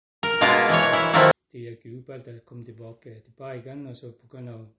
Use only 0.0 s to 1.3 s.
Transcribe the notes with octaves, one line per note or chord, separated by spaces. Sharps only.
A#4
B2 G#3 A#3 F4 A5
E3 A#4 C#5
E4
D#3 F3 F#3 A3 A#3 E4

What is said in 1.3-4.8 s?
til jeg gulbelte kom tilbake til Bergen, og så pga.